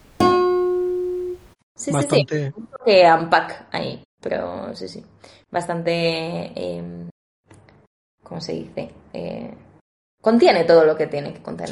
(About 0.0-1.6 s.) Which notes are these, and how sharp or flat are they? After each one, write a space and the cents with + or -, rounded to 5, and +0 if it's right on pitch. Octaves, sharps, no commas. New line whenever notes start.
F#4 -45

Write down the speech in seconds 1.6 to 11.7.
Sí, Bastante... sí, sí. Que unpack ahí, pero sí, sí. Bastante... Eh, ¿Cómo se dice? Eh, contiene todo lo que tiene que contener.